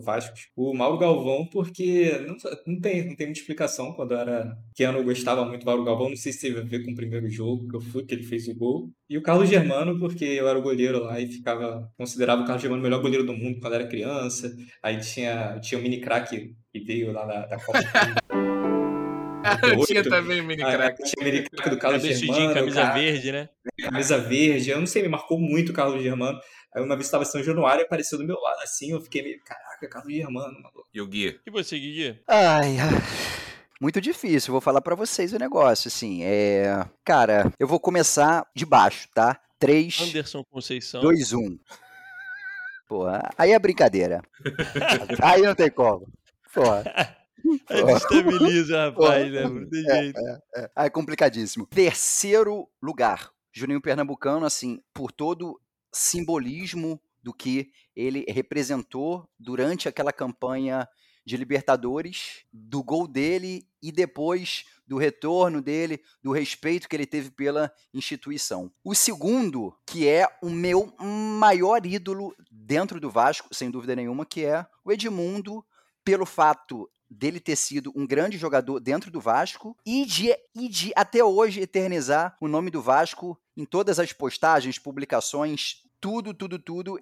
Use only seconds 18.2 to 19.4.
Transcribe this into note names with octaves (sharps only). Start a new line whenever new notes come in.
G3 D4 G4 B4
D3 G3 E4 A4